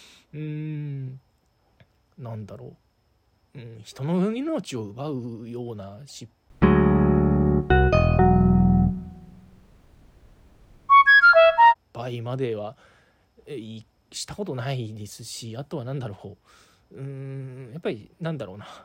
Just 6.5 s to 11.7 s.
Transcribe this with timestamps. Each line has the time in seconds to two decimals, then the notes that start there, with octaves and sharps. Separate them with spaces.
6.62 D2 F#3 G#3
7.70 C2 F#4
7.93 E1 D#5
8.19 F#3
10.90 C#6
11.06 G#6
11.22 F6
11.35 E5
11.58 A#5